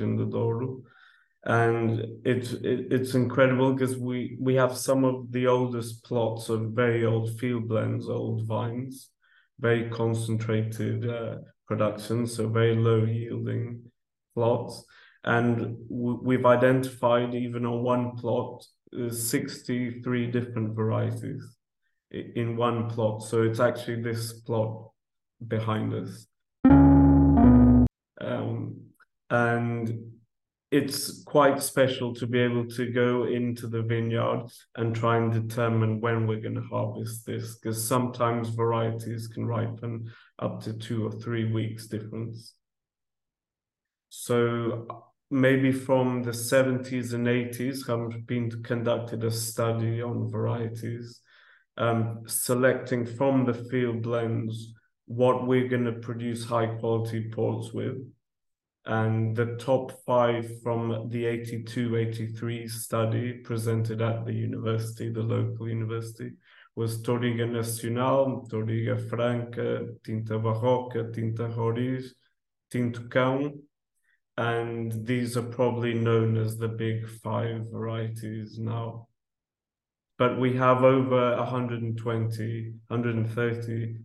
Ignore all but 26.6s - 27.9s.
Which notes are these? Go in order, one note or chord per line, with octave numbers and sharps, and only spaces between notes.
C4
D#2 D3 C#4
A#3
C2 A#2 B3